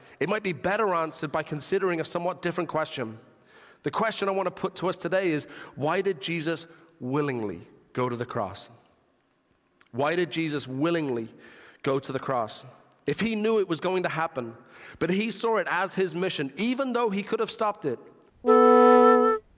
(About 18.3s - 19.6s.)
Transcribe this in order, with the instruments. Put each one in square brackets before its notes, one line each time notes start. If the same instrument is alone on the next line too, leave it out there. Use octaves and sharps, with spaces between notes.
[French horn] B3 [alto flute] A4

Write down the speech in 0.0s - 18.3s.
It might be better answered by considering a somewhat different question. The question I want to put to us today is why did Jesus willingly go to the cross? Why did Jesus willingly go to the cross? If he knew it was going to happen, but he saw it as his mission, even though he could have stopped it,